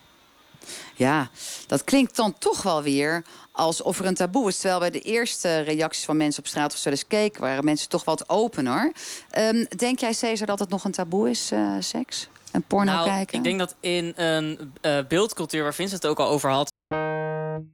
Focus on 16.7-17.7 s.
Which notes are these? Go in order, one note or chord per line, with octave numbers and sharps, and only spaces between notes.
D#3 D#4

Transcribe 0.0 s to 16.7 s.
Ja, dat klinkt dan toch wel weer alsof er een taboe is. Terwijl bij de eerste reacties van mensen op straat of zo eens keken... waren mensen toch wat opener. Ehm, denk jij, Cesar, dat het nog een taboe is, eh, seks? En porno nou, kijken? ik denk dat in een eh, beeldcultuur waar Vincent het ook al over had...